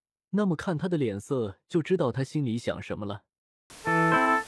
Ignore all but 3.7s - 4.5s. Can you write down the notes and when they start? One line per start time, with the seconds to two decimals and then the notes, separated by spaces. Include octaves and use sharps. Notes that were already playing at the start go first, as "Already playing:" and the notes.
3.86 E3 A4
4.12 C4 E4 C5
4.26 A4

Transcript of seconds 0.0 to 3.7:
那么看他的脸色就知道他心里想什么了。